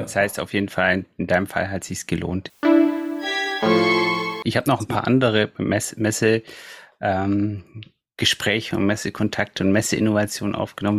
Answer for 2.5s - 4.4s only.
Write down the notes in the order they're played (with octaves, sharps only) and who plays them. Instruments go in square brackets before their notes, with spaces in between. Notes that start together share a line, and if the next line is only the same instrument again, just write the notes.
[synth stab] D4 E4
[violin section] G4 G#6 B6
[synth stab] A2 F3 [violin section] A4 C6 C#6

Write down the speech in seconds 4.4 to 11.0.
Ich habe noch ein paar andere Messe, Messe ähm, Gespräche und Messekontakte und Messeinnovationen aufgenommen.